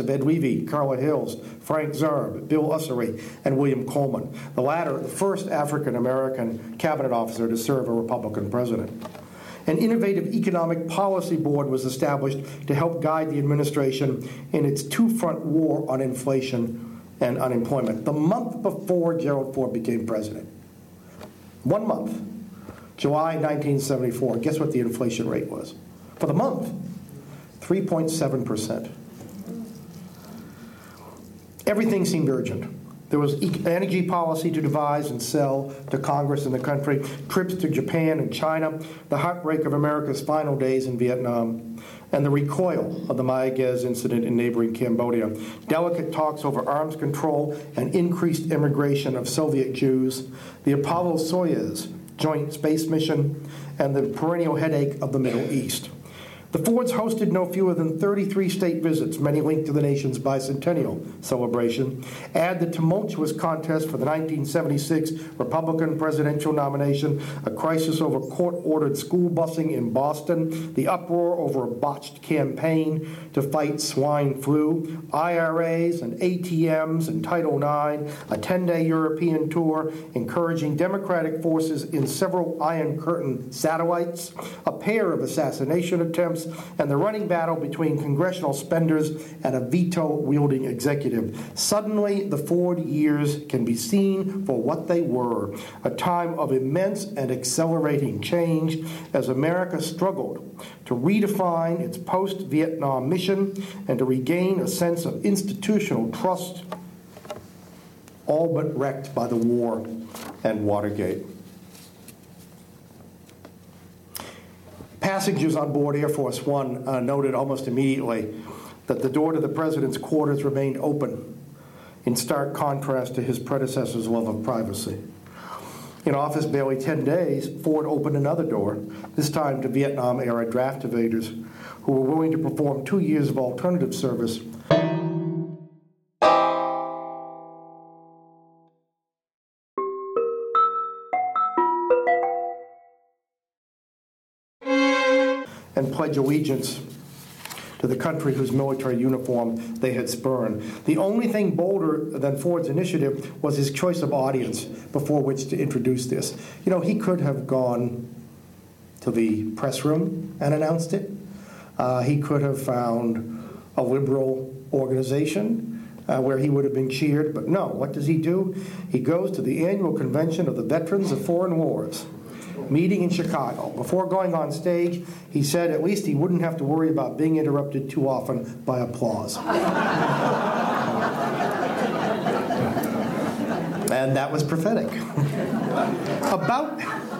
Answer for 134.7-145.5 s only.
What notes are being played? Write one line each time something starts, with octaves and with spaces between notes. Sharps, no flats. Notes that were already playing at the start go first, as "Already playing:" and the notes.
D#3 E3 F#3 D#4 D5 E5
E3 C4 G4 D#5 G#5
G4
A#4
E6
F#5
E6
F4
B4
F5
G5
C#4 C5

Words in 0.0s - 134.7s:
of Ed Levi, Carla Hills, Frank Zarb, Bill Usery, and William Coleman. The latter, the first African American cabinet officer to serve a Republican president. An innovative economic policy board was established to help guide the administration in its two front war on inflation and unemployment. The month before Gerald Ford became president, one month, July 1974, guess what the inflation rate was? For the month, 3.7%. Everything seemed urgent. There was energy policy to devise and sell to Congress and the country, trips to Japan and China, the heartbreak of America's final days in Vietnam, and the recoil of the Mayaguez incident in neighboring Cambodia, delicate talks over arms control and increased immigration of Soviet Jews, the Apollo Soyuz joint space mission, and the perennial headache of the Middle East. The Fords hosted no fewer than 33 state visits, many linked to the nation's bicentennial celebration. Add the tumultuous contest for the 1976 Republican presidential nomination, a crisis over court ordered school busing in Boston, the uproar over a botched campaign to fight swine flu, IRAs and ATMs and Title IX, a 10 day European tour encouraging Democratic forces in several Iron Curtain satellites, a pair of assassination attempts and the running battle between congressional spenders and a veto wielding executive. Suddenly, the Ford years can be seen for what they were a time of immense and accelerating change as America struggled to redefine its post Vietnam mission and to regain a sense of institutional trust, all but wrecked by the war and Watergate. Passengers on board Air Force One uh, noted almost immediately that the door to the president's quarters remained open, in stark contrast to his predecessor's love of privacy. In office barely 10 days, Ford opened another door, this time to Vietnam era draft evaders who were willing to perform two years of alternative service